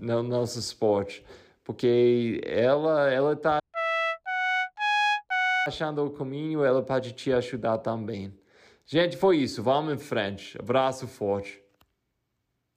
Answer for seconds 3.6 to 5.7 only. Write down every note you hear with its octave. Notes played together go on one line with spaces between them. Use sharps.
E5
F#5
G#5
F#5